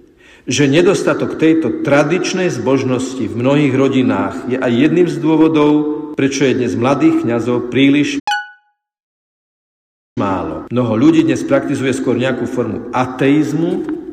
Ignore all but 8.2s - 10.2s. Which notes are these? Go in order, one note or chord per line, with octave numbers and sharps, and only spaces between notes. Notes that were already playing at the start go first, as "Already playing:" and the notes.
G#5 F#6